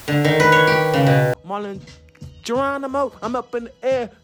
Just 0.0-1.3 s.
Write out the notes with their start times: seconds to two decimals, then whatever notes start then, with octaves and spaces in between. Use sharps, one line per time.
0.08 D3
0.24 D#3
0.40 B4
0.52 C#5
0.67 G4
0.94 C#3
1.07 B2